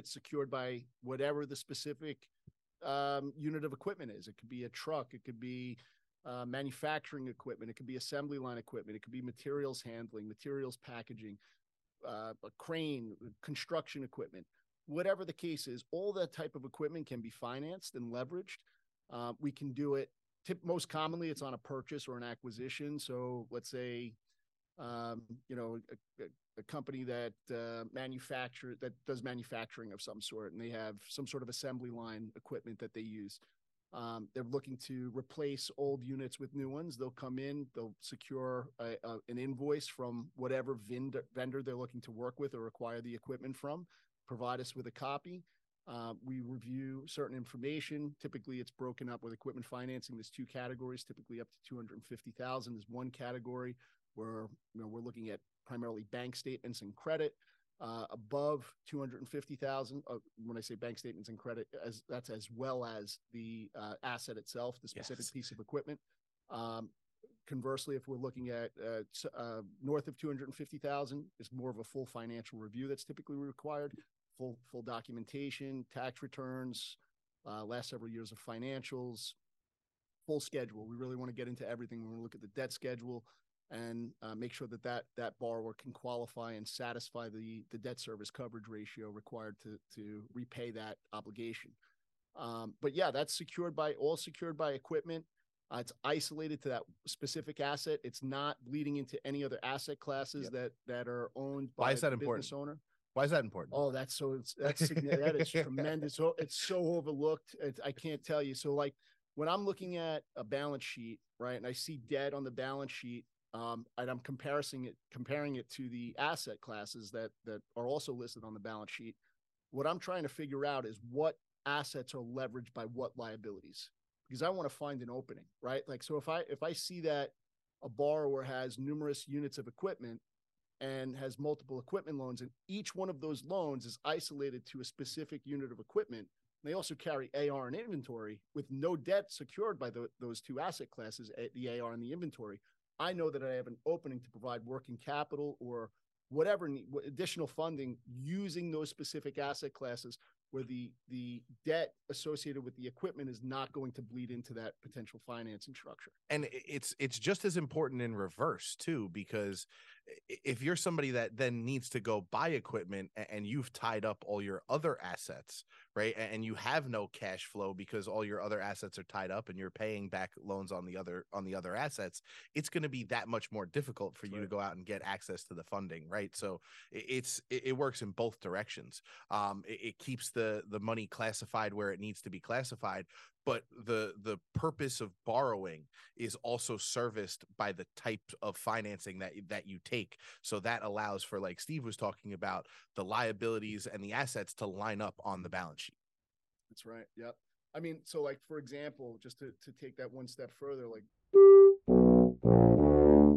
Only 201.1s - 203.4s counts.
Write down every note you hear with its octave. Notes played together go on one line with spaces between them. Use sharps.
G4
B1
A#1
D2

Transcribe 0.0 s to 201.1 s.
It's secured by whatever the specific um, unit of equipment is. It could be a truck, it could be uh, manufacturing equipment, it could be assembly line equipment, it could be materials handling, materials packaging, uh, a crane, construction equipment. Whatever the case is, all that type of equipment can be financed and leveraged. Uh, we can do it. Tip, most commonly, it's on a purchase or an acquisition. So let's say, um, you know, a, a a company that uh, manufacture that does manufacturing of some sort, and they have some sort of assembly line equipment that they use. Um, they're looking to replace old units with new ones. They'll come in, they'll secure a, a, an invoice from whatever vendor, vendor they're looking to work with or acquire the equipment from, provide us with a copy. Uh, we review certain information. Typically, it's broken up with equipment financing. There's two categories. Typically, up to 250,000 is one category where you know we're looking at primarily bank statements and credit. Uh, above 250,000. Uh, when I say bank statements and credit, as that's as well as the uh, asset itself, the specific yes. piece of equipment. Um, conversely, if we're looking at uh, uh, north of 250,000, it's more of a full financial review that's typically required. Full full documentation, tax returns, uh, last several years of financials, full schedule. We really want to get into everything. We want to look at the debt schedule, and uh, make sure that, that that borrower can qualify and satisfy the the debt service coverage ratio required to to repay that obligation. Um, but yeah, that's secured by all secured by equipment. Uh, it's isolated to that specific asset. It's not bleeding into any other asset classes yep. that that are owned by Why is that important? business owner. Why is that important? Oh, that's so it's that's that is tremendous. It's so overlooked. It's, I can't tell you. So like when I'm looking at a balance sheet, right, and I see debt on the balance sheet, um, and I'm comparing it comparing it to the asset classes that that are also listed on the balance sheet. What I'm trying to figure out is what assets are leveraged by what liabilities, because I want to find an opening, right? Like so, if I if I see that a borrower has numerous units of equipment and has multiple equipment loans, and each one of those loans is isolated to a specific unit of equipment. They also carry AR and inventory with no debt secured by the, those two asset classes, the AR and the inventory. I know that I have an opening to provide working capital or whatever additional funding using those specific asset classes where the the debt associated with the equipment is not going to bleed into that potential financing structure. And it's it's just as important in reverse too because if you're somebody that then needs to go buy equipment and you've tied up all your other assets, right? And you have no cash flow because all your other assets are tied up and you're paying back loans on the other on the other assets, it's going to be that much more difficult for you right. to go out and get access to the funding, right? So it's it, works in both directions. Um, it, it keeps the the money classified where it needs to be classified, but the the purpose of borrowing is also serviced by the type of financing that that you take so that allows for like steve was talking about the liabilities and the assets to line up on the balance sheet. That's right. Yep. I mean so like for example just to, to take that one step further like